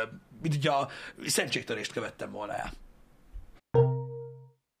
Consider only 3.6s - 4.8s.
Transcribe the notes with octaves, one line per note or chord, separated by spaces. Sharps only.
C3 A#4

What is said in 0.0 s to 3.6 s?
mint ugye a szentségtörést követtem volna el.